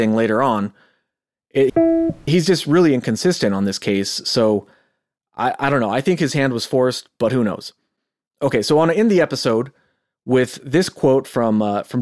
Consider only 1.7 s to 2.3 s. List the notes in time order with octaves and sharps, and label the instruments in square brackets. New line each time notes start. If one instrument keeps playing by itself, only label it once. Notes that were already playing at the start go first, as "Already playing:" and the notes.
[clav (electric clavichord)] E4